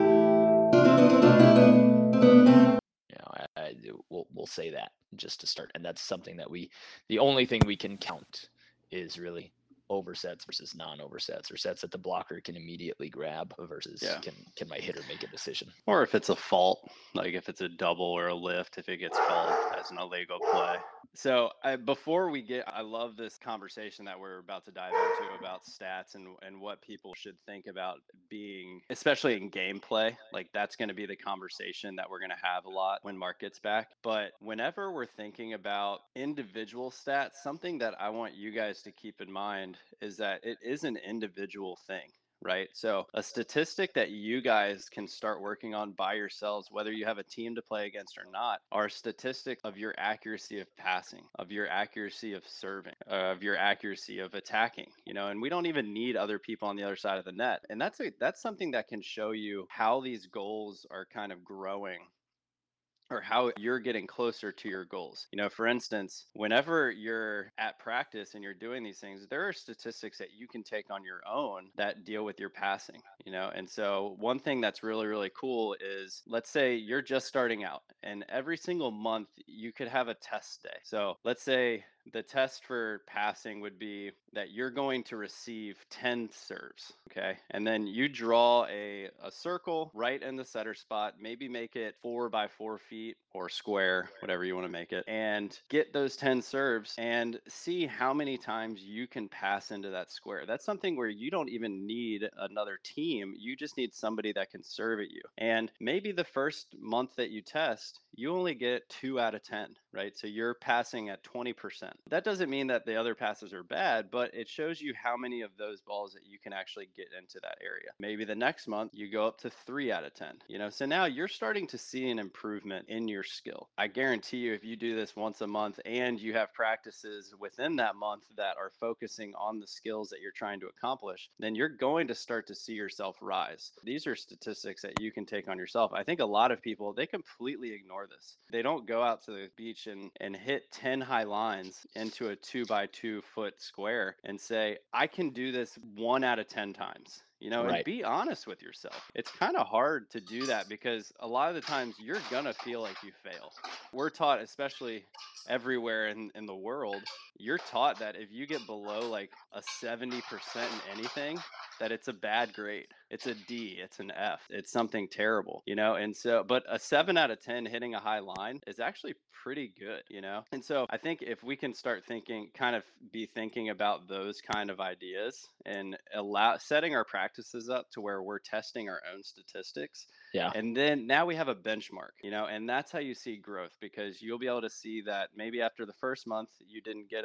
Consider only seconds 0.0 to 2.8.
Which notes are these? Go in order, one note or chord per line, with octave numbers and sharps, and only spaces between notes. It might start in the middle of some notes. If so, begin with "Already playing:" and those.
Already playing: A2 E3 A3 E4 G4
D4 F4
C4 E4
B3 D4
C4 E4
B2 A3 D4 F4
E4 G4
B3 D4
C4
B3 D4
A3 C4